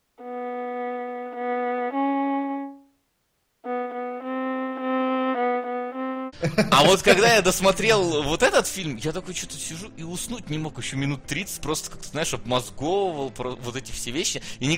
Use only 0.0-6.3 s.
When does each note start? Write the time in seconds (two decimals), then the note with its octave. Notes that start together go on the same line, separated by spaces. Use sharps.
0.22 B3
1.36 B3
1.94 C#4
3.66 B3
3.94 B3
4.24 C4
4.80 C4
5.38 B3
5.67 B3
5.95 C4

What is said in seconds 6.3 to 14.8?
А вот когда я досмотрел вот этот фильм, я такой что-то сижу и уснуть не мог еще минут 30, просто, как знаешь, обмозговывал про вот эти все вещи. И не